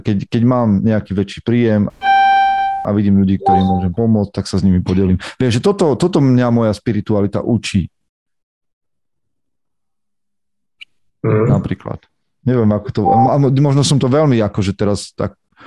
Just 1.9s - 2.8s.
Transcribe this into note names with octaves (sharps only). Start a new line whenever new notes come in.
G5